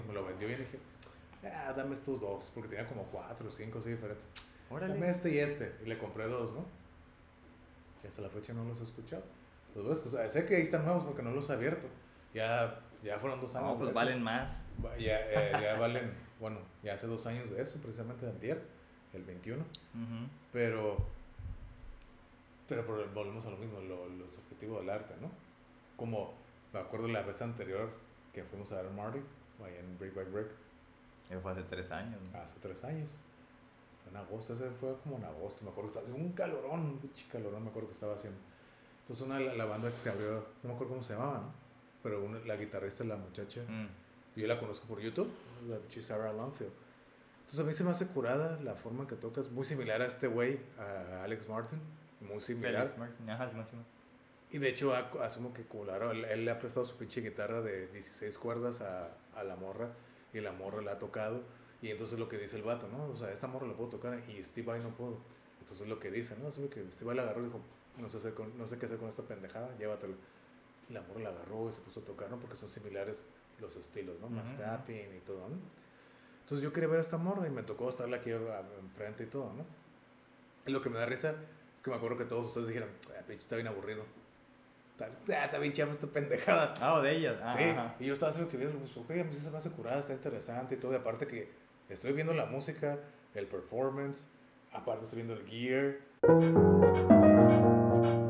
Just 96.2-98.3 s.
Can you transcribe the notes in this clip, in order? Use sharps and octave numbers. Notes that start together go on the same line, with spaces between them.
A#4
E3 B4
F#2 G#4
F#3 A#4
G#2 E5
D#5
A#2
A#2
A#2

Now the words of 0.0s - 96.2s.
Me lo vendió bien y dije, ah, dame estos dos. Porque tenía como cuatro o cinco así diferentes. Dame Órale. este y este. Y le compré dos, ¿no? Y hasta la fecha no los he escuchado. Los ves, o sea, sé que ahí están nuevos porque no los he abierto. Ya, ya fueron dos años. No, de pues eso. valen más. Va- Ya, eh, ya valen, bueno, ya hace dos años de eso, precisamente de antier, el 21. Ujú. Pero, pero por- volvemos a lo mismo, lo- los objetivos del arte, ¿no? Como me acuerdo la vez anterior que fuimos a ver Marty, allá en Brick by Brick, Eso fue hace tres años. ¿no? hace tres años. Fue en agosto, ese fue como en agosto, me acuerdo que estaba haciendo un calorón, un calorón, me acuerdo que estaba haciendo. Entonces una la, la banda que abrió, no me acuerdo cómo se llamaba, ¿no? Pero una- la guitarrista, la muchacha, Mm. yo la conozco por YouTube, la Sarah Longfield. Entonces a mí se me hace curada la forma en que tocas, muy similar a este güey, a Alex Martin, muy similar. Felix Martin. Ajá, sí. Y de hecho asumo que claro, él, él le ha prestado su pinche guitarra de 16 cuerdas a, a la morra y la morra la ha tocado. Y entonces lo que dice el vato, ¿no? O sea, esta morra la puedo tocar y Steve Vai no puedo. Entonces lo que dice, ¿no? Asume que Steve Vai la agarró y dijo, no sé, hacer con- no sé qué hacer con esta pendejada, llévatelo. Y la morra la agarró y se puso a tocar, ¿no? Porque son similares los estilos, ¿no? Más Ujú. tapping y todo, ¿no? Entonces yo quería ver a esta morra y me tocó estarla aquí enfrente y todo, ¿no? Y lo que me da risa es que me acuerdo que todos ustedes dijeron, ah, pinche, está bien aburrido. Está, ah, está bien chafa esta pendejada. Ah, o de ellas. Ah, sí, ajá. y yo estaba haciendo que viendo, pues, ok, a mí se me hace curada, está interesante y todo. Y aparte que estoy viendo la música, el performance, aparte estoy viendo el gear,